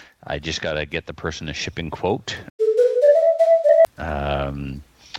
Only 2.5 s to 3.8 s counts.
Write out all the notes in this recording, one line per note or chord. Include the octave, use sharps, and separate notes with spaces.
A4
B4
D5
E5
E5
D5
E5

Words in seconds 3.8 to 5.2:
Um,